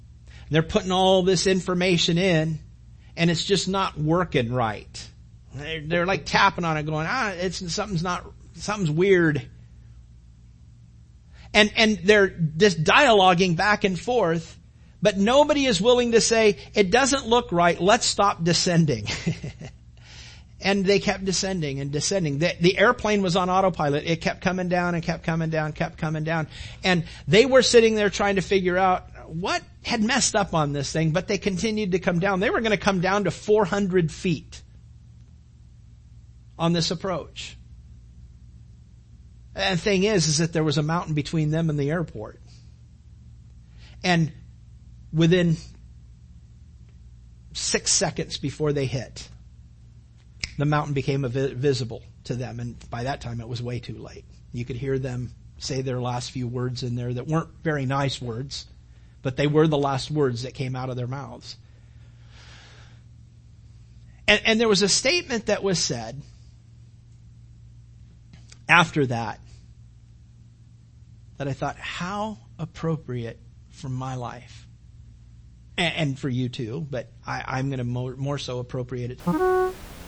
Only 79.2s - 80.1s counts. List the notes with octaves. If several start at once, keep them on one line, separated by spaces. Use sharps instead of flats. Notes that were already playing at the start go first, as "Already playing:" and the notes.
F3
D#4
F#4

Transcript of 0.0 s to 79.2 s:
They're putting all this information in and it's just not working right. They're, they're like tapping on it going ah it's something's not something's weird. And and they're just dialoguing back and forth but nobody is willing to say, it doesn't look right, let's stop descending. and they kept descending and descending. The, the, airplane was on autopilot. It kept coming down and kept coming down, kept coming down. And they were sitting there trying to figure out what had messed up on this thing, but they continued to come down. They were going to come down to 400 feet on this approach. And the thing is, is that there was a mountain between them and the airport. And within six seconds before they hit, the mountain became visible to them. And by that time, it was way too late. You could hear them say their last few words in there that weren't very nice words, but they were the last words that came out of their mouths. And, and there was a statement that was said after that that I thought, how appropriate for my life and, and for you too, but I, I'm going to more, more so appropriate it